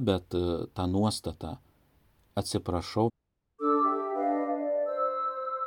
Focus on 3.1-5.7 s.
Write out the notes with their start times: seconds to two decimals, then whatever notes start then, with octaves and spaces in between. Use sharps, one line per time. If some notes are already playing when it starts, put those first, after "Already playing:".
3.60 D4 A4 D6 E6
3.84 G4 E5
4.15 D4 B4 D#5 F5
4.55 D5
4.87 C5 E6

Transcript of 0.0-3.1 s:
bet e, tą nuostatą atsiprašau,